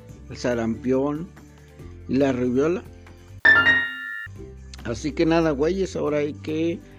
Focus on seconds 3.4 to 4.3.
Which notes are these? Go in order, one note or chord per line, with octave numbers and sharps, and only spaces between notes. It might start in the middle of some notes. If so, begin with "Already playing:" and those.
A6
F6
A#6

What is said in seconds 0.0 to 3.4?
el sarampión y la rubiola.